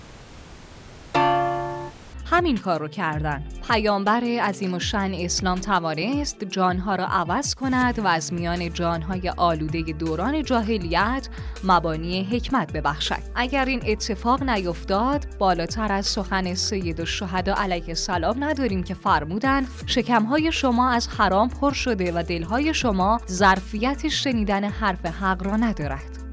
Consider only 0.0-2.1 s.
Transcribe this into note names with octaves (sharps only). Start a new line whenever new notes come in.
C#3 F4 D5 A5